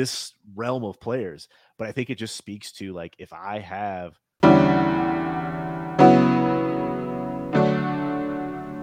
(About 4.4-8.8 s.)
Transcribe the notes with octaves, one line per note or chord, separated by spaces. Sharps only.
E2 D3 G3 C#4 E4
C#3 F#3 B3 E4
D3 F#3 A3 D4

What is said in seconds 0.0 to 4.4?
this realm of players. But I think it just speaks to like if I have,